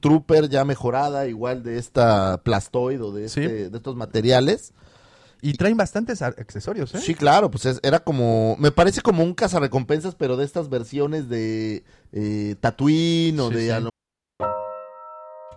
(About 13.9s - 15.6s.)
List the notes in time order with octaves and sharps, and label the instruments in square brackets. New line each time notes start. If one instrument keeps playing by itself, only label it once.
[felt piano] C5 D#5 A#5 E6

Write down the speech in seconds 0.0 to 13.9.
trooper ya mejorada, igual de esta plastoid o de, Sí. este- de estos materiales. Y traen bastantes accesorios, ¿eh? Sí, claro, pues es- era como... Me parece como un cazarrecompensas, pero de estas versiones de eh, Tatooine o Sí, de sí. a lo